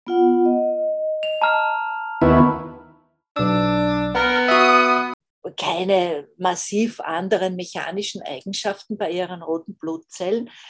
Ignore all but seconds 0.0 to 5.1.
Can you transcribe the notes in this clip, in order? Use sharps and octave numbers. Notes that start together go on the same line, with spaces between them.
B3 F4 F#5
D#5
F7
A5 A#5 F6
D#2 B3 E4 B5 C#6
B1 D4 E6
B3 A#4
F#4 E5 D#6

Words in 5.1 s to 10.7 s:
keine massiv anderen mechanischen Eigenschaften bei ihren roten Blutzellen